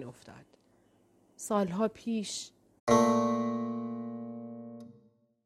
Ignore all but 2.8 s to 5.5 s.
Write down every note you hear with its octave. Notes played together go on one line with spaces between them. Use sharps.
A#2 A3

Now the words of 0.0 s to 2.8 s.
افتاد. سالها پیش